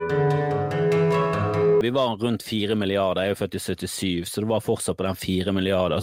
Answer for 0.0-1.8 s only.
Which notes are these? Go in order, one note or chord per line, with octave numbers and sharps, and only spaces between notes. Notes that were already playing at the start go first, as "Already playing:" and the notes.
Already playing: E2 B4 D5
D3
D3
G#2
E3
E3
E3 C#5 E5
G#2
E3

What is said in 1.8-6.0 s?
Vi var rundt fire milliarder. Jeg er født i 77, så det var fortsatt på den fire milliarder.